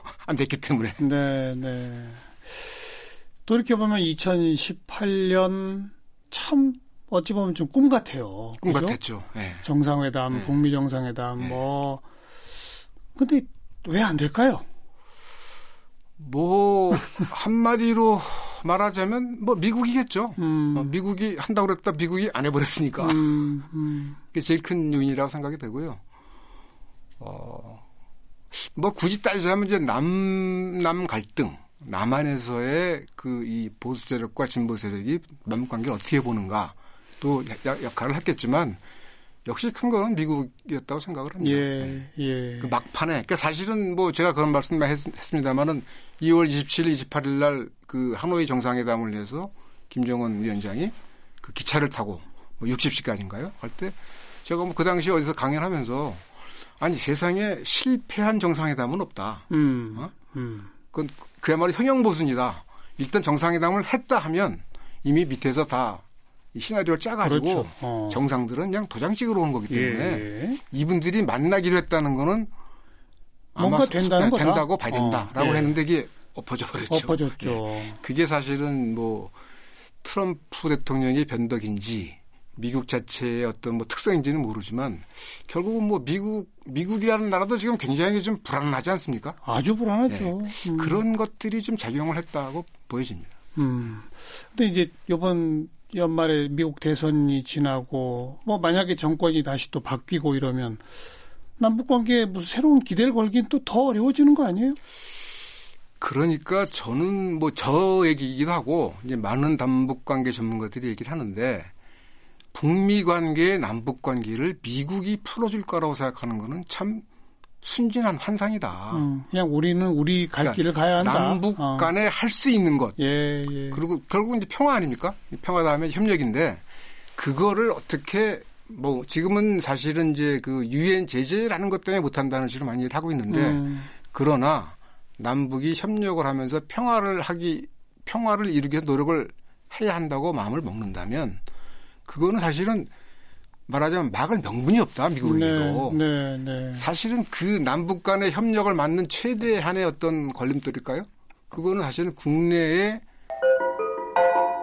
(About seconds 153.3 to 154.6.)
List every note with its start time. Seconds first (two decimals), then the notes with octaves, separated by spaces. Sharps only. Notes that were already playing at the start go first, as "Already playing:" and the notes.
Already playing: E5 G5
153.42 C5
153.60 F4
153.79 A4
153.98 F4
154.16 C5 F5 A5
154.35 F4